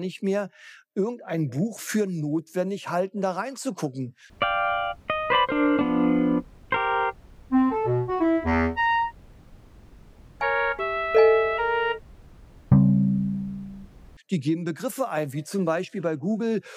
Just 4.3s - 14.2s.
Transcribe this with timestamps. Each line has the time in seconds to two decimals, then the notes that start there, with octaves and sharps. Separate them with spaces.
4.42 D5 F5 G5
5.10 D#5
5.30 B4 C5 D5 B5
5.49 D4 A#4 C5
5.79 F3 B3 D4
6.72 G4 A#4 C5
7.52 C4
7.71 A4
7.86 B2
8.08 F#4
8.20 E4
8.45 E2
8.77 A#5
10.41 A#4 C#5 G#5
10.79 G4 E5
11.15 A4 D#5 G#5
11.58 A#4 A#5
12.72 C#3 G3 C4